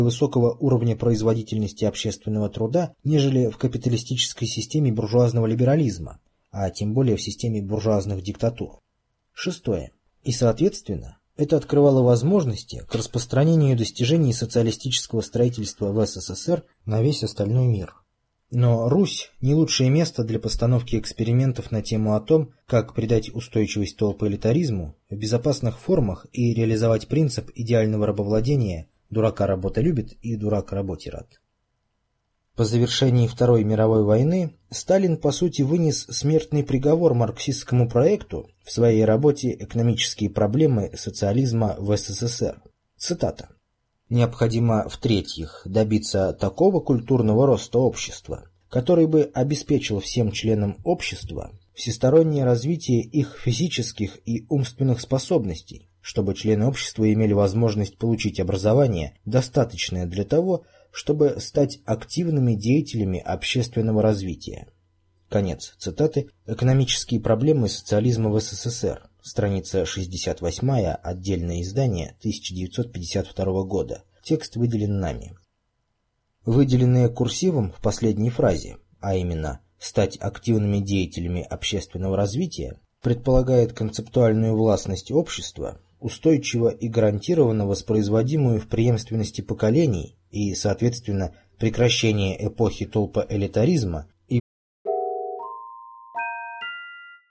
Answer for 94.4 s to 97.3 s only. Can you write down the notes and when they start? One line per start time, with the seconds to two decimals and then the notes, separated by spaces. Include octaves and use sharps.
94.85 G4 G#4 A#4 E5 F#5
95.39 A#5 C6
96.15 F5 A#5 G6 D#7
96.61 F6 B6 F7